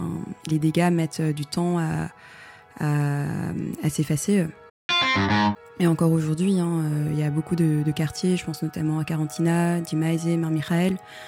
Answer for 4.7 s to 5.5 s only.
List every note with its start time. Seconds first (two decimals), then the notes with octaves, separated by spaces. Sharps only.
4.90 F4
5.02 C4
5.16 G2
5.30 G#2